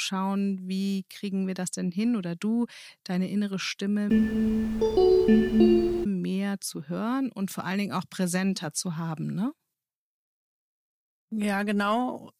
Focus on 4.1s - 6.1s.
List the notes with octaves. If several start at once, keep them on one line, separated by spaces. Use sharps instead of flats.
A3
A4
F#4
A3
F4